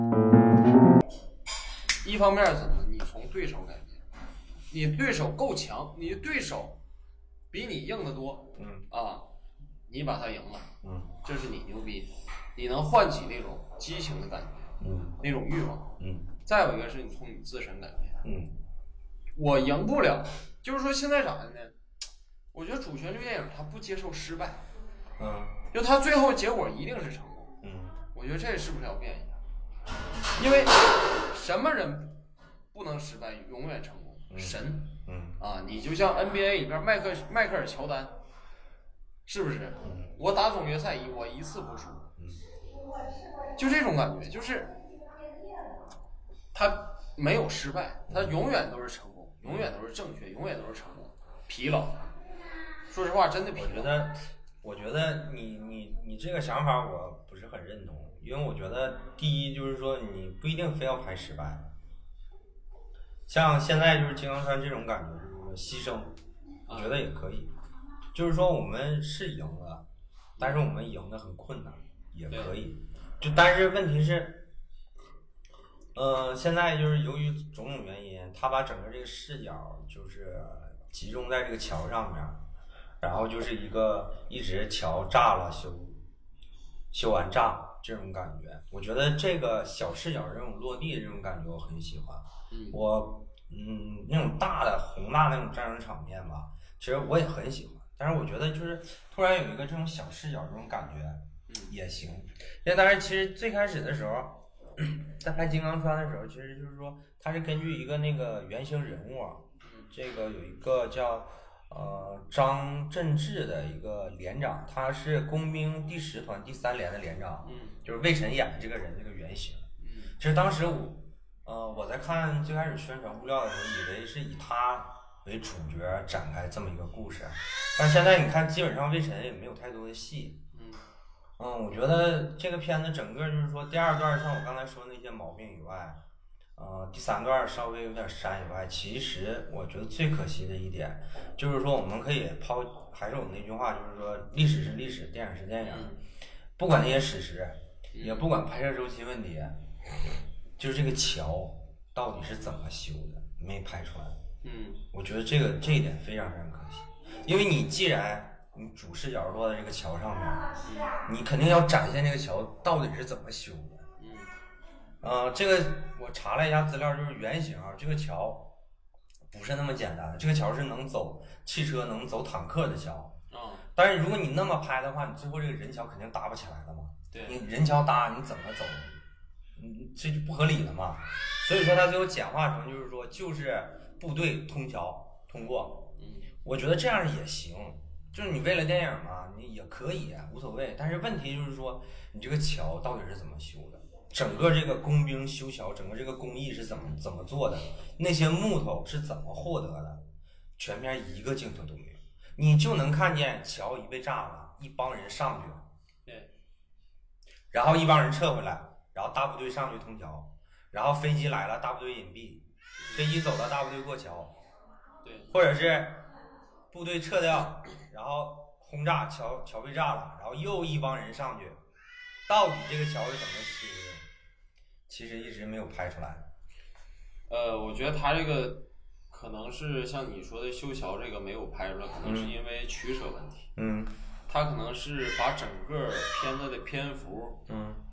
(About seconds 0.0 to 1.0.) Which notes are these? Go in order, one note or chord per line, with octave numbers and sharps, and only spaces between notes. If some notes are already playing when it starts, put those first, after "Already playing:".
Already playing: A#2
A2
A#2
A#2
B2
C3
F3